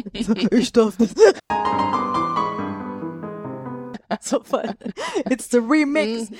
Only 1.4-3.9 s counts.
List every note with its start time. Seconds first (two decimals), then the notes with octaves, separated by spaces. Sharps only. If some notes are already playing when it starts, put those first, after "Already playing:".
1.50 G#3 G#5 A#5
1.65 A#5 C6
1.72 G2
1.79 A#5 C6
1.93 B3 C6 D6
2.14 E3 C6 D6
2.36 G#3 B5 C#6
2.59 G2
2.80 B3
3.01 E3
3.23 G#3
3.44 C3
3.66 B3